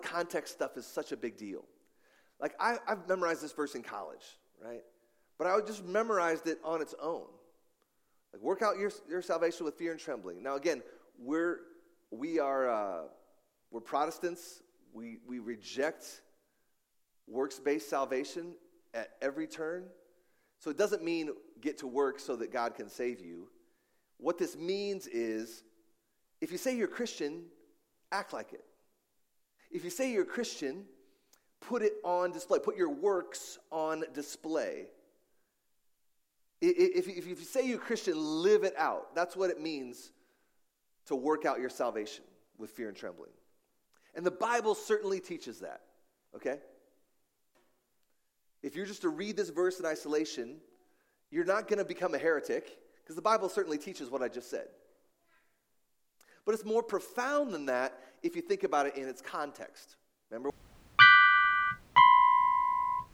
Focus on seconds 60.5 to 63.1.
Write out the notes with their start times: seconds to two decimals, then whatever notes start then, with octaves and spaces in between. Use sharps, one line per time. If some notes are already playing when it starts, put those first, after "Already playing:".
60.99 D6 F#6 G6 B6
61.96 B5 C6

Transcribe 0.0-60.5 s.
context stuff is such a big deal. Like, I, have memorized this verse in college, right? But I just memorized it on its own. Like, work out your, your salvation with fear and trembling. Now, again, we're, we are, uh, we're Protestants. We, we reject works based salvation at every turn. So it doesn't mean get to work so that God can save you. What this means is if you say you're Christian, act like it. If you say you're Christian, put it on display, put your works on display. If you say you're Christian, live it out. That's what it means to work out your salvation with fear and trembling. And the Bible certainly teaches that, okay? If you're just to read this verse in isolation, you're not going to become a heretic because the Bible certainly teaches what I just said. But it's more profound than that if you think about it in its context. Remember